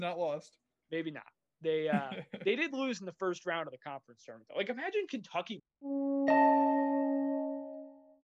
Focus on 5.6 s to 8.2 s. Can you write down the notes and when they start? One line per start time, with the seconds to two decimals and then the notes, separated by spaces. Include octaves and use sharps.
5.84 C#4
6.28 D#5 A5